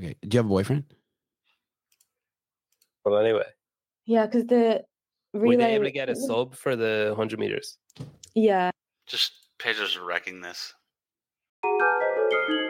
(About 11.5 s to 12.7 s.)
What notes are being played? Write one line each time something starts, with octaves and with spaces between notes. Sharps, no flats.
F#4 G#4 F#5 A#5 D#7
B4 G#5 A5 D6 F6 G6
C5 D#5 B6
F#4 A4 C#5
C5 D#6 F6 C7 C#7 G7
D#4 G#6 F#7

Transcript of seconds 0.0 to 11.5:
Okay. Do you have a boyfriend? Well, anyway, Yeah, because the relay. were they able to get a sub for the hundred meters? Yeah, Just Pedro's wrecking this.